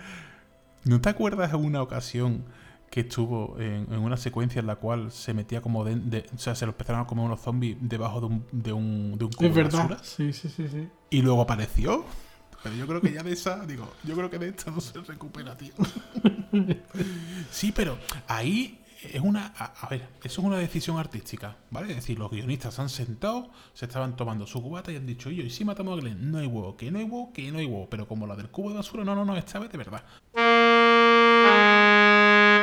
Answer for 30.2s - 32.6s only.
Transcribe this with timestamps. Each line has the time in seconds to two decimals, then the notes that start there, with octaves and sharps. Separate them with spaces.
30.36 A#3
31.43 G#3